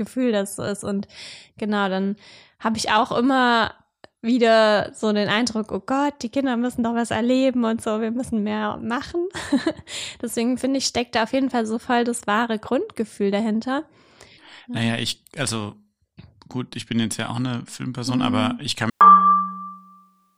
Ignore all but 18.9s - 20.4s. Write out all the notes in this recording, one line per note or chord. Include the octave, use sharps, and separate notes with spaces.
D6